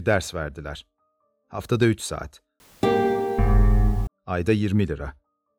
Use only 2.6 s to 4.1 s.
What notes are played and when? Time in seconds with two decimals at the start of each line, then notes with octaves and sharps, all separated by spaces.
2.83 A#3 G4
3.39 F1 G#2